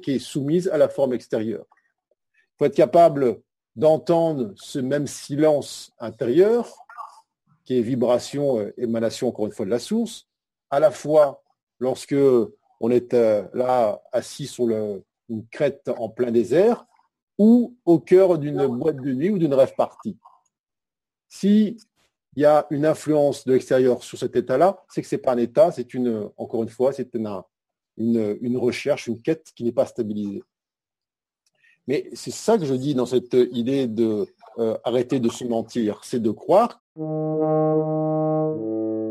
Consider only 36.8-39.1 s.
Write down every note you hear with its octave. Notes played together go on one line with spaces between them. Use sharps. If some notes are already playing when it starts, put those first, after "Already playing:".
D#3
D#3
D#3
A2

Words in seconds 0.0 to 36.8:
qui est soumise à la forme extérieure. Il faut être capable d'entendre ce même silence intérieur, qui est vibration, euh, émanation, encore une fois, de la source, à la fois lorsque on est euh, là assis sur une crête en plein désert ou au cœur d'une boîte de nuit ou d'une rêve partie. S'il y a une influence de l'extérieur sur cet état-là, c'est que ce n'est pas un état, c'est une, encore une fois, c'est une, une, recherche, une quête qui n'est pas stabilisée. Mais c'est ça que je dis dans cette idée de euh, arrêter de se mentir, c'est de croire